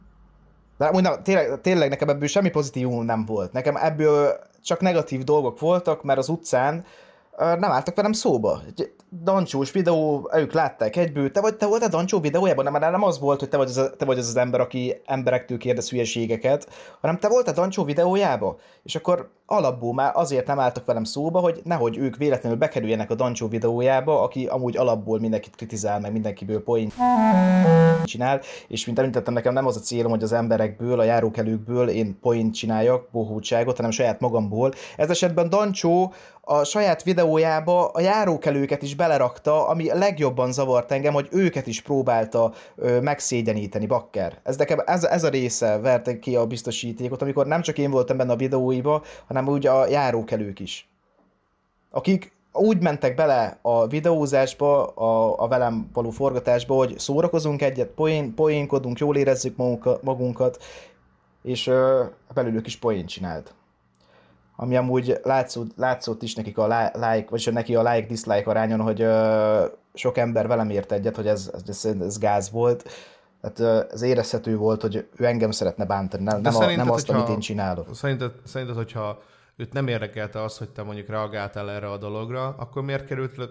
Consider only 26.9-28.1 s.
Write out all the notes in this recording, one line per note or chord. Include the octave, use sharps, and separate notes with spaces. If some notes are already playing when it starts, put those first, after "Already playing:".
B3
A3
F#3
E3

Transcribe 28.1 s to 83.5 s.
csinál, és mint említettem, nekem nem az a célom, hogy az emberekből, a járókelőkből én poént csináljak, bohótságot, hanem saját magamból. Ez esetben Dancsó a saját videójába a járókelőket is belerakta, ami legjobban zavart engem, hogy őket is próbálta ö, megszégyeníteni, bakker. Ez, nekem, ez, ez a része verte ki a biztosítékot, amikor nem csak én voltam benne a videóiba, hanem úgy a járókelők is. Akik úgy mentek bele a videózásba, a, a velem való forgatásba, hogy szórakozunk egyet, poén, poénkodunk, jól érezzük magunkat, magunkat és ö, belőlük is poént csinált ami amúgy látszott, látszott is nekik a like, vagy neki a like-dislike arányon, hogy ö, sok ember velem ért egyet, hogy ez, ez, ez gáz volt. Tehát ez érezhető volt, hogy ő engem szeretne bántani, nem, nem, a, nem azt, hogyha- amit én csinálok. Szerinted, szerinted, hogyha őt nem érdekelte az, hogy te mondjuk reagáltál erre a dologra, akkor miért került le,